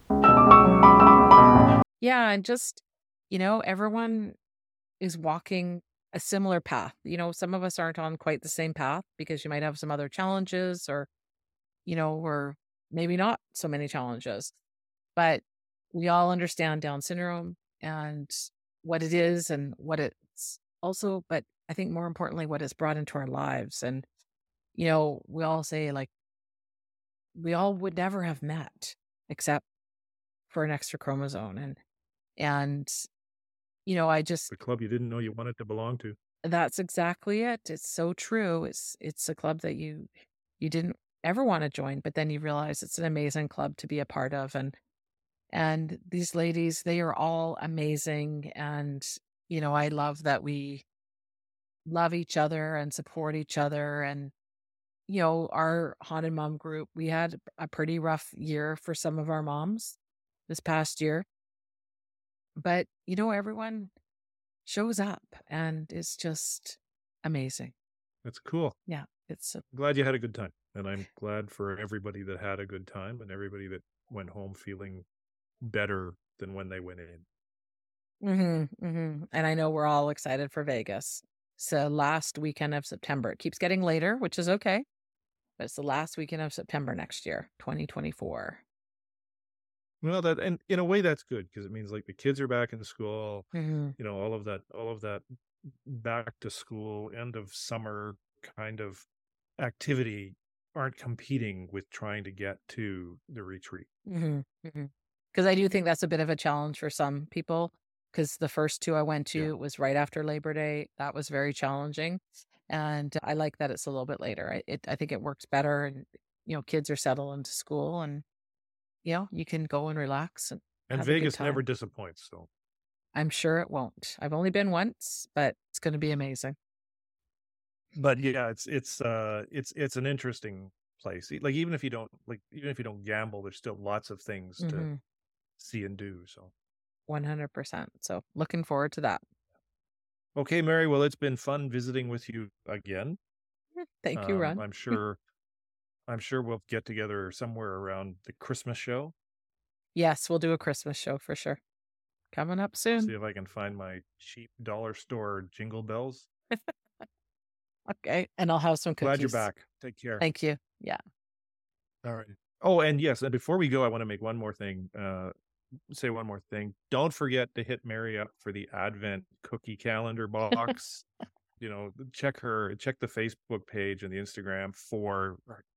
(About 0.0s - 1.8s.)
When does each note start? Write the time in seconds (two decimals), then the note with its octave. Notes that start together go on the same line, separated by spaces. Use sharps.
0.10 C#2
0.24 B2 E6
0.37 D6
0.46 C#2 C#6 E6
0.65 F#3
0.82 C#2 B5 D6
1.00 C#2 E6
1.07 B5 D6
1.19 C#2
1.31 B5 D6
1.37 B2
1.55 A1